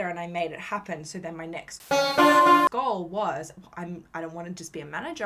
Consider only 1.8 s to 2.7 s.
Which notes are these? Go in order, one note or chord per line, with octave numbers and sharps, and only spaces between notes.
C#4
D4 F4
F4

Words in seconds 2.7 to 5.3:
goal was, I'm, I don't want to just be a manager,